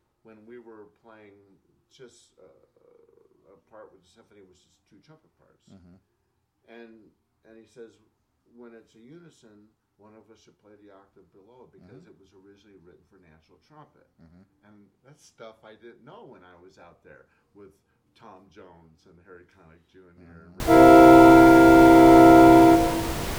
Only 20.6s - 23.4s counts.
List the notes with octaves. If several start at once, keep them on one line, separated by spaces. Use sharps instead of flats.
C3 E4 A#4 E5 F5